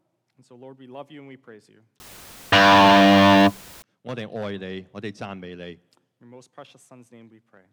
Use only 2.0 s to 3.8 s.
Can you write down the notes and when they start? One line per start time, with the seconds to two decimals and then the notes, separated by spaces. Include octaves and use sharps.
2.53 G2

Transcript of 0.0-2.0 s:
And so, Lord, we love you and we praise you.